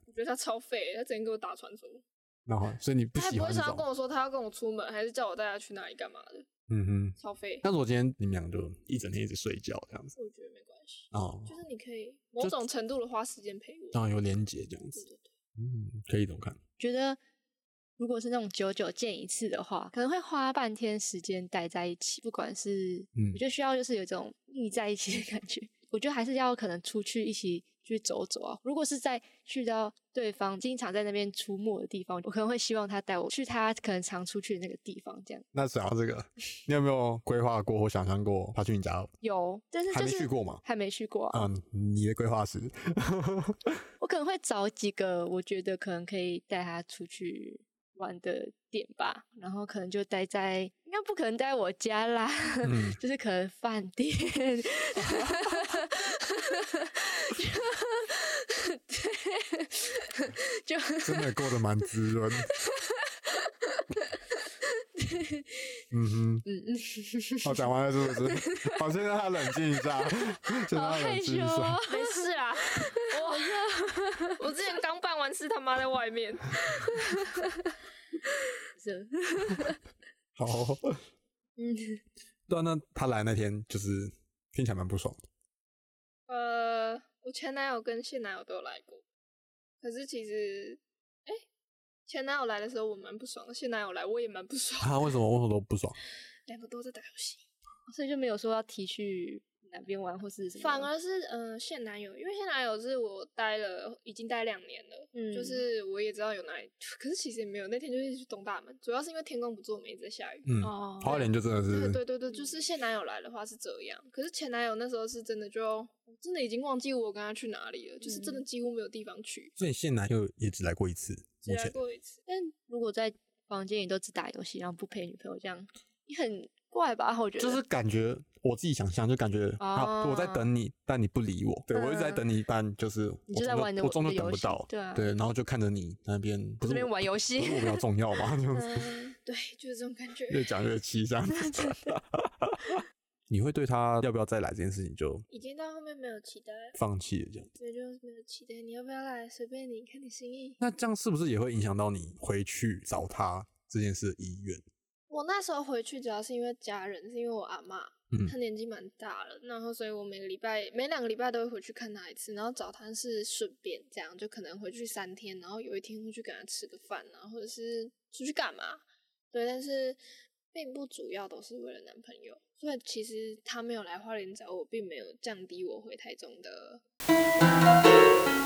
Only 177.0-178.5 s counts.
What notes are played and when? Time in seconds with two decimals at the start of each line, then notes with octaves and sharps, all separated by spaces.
177.09 E4
177.41 E3 C4 D#4
177.61 E2 F5
177.83 E4 F#4 A4 A#4 C5 C#5
178.26 C#4